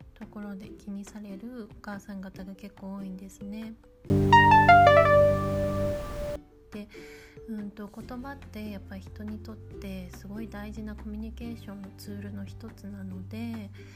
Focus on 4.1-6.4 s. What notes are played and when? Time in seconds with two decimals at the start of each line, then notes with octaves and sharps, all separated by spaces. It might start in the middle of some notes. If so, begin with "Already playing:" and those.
Already playing: G2 D3 G3
4.32 A#5
4.51 A5
4.69 F5
4.87 D5
4.97 E5
5.05 D5